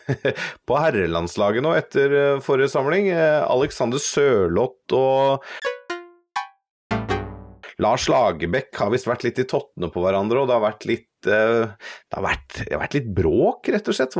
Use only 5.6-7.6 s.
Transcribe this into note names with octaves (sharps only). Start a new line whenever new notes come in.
B4 C#5 G#6 A6
F4 F#6 A#6
G5 G#5 B5 C#6 A6
A1 A2 G3 A3 F5
B1 G2 F#4 G#4 G5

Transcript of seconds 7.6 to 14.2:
Lars Lagerbäck har visst vært litt i tottene på hverandre, og det har vært litt, eh, det har vært, det har vært litt bråk, rett og slett.